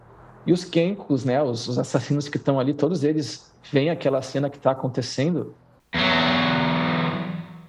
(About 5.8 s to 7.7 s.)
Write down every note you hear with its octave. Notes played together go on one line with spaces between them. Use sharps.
E2 F#3